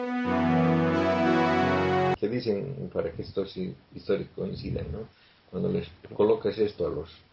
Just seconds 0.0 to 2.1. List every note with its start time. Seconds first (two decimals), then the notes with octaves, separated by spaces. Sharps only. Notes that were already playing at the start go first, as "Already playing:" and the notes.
Already playing: B3
0.24 F#2 E3
0.92 E4
1.25 F#4
1.58 F#2 C#3 F#3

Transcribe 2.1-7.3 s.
que dicen para que estas hi- historias coincidan, ¿no? Cuando les colocas esto a los,